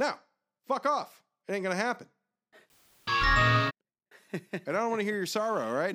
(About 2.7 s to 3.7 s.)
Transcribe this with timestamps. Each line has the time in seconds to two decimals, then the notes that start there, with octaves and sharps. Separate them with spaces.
3.08 A#2 C#6 G#6
3.21 D#1 C#4 F6 A#6
3.36 A#2 C#3 E3 D#5 E7
3.54 D#5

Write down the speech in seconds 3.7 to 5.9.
And i don't want to hear your sorrow all right?